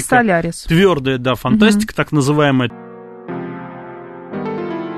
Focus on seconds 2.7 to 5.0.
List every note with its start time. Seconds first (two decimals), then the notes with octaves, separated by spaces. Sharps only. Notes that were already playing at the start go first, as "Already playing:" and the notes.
Already playing: B2 F#3 A#3
3.28 C#2 C3 F3
4.31 G#2 D#3 G3 B3
4.45 A4
4.58 F4
4.70 E4